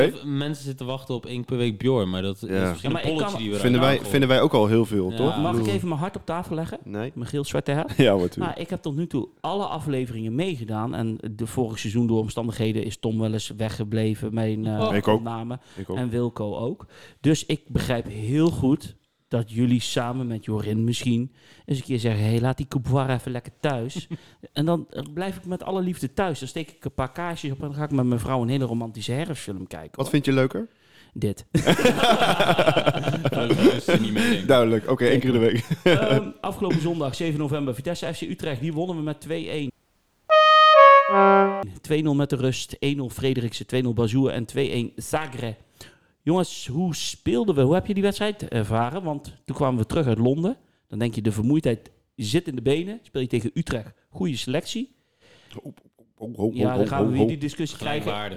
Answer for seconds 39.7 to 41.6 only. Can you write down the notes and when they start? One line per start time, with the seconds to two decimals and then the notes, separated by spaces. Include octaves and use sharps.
40.31 D#5
40.76 C#5
41.11 G3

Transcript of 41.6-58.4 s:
2-0 met de rust. 1-0 Frederiksen, 2-0 Bazoer en 2-1 Zagre. Jongens, hoe speelden we? Hoe heb je die wedstrijd ervaren? Want toen kwamen we terug uit Londen. Dan denk je, de vermoeidheid zit in de benen. Speel je tegen Utrecht. Goede selectie. Ja, dan gaan we weer die discussie krijgen.